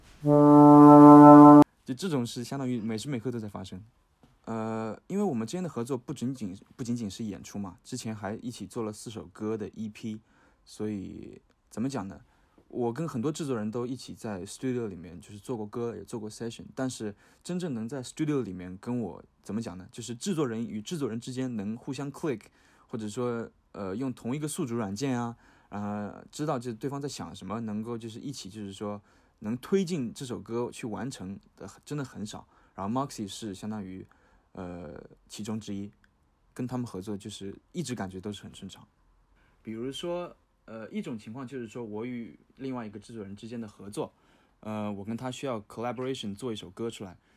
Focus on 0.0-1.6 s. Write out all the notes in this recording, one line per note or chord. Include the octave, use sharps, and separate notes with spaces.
D3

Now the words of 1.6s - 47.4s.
就这种是相当于每时每刻都在发生。呃，因为我们之间的合作不仅仅不仅仅是演出嘛，之前还一起做了四首歌的 EP，所以怎么讲呢？我跟很多制作人都一起在 studio 里面，就是做过歌，也做过 session。但是 真正能在 studio 里面跟我怎么讲呢？就是制作人与制作人之间能互相 click，或者说呃用同一个宿主软件啊，呃知道就是对方在想什么，能够就是一起就是说能推进这首歌去完成的真的很少。然后 Moxie 是相当于 呃其中之一，跟他们合作就是一直感觉都是很顺畅。比如说。呃，一种情况就是说我与另外一个制作人之间的合作，呃，我跟他需要 collaboration 做一首歌出来，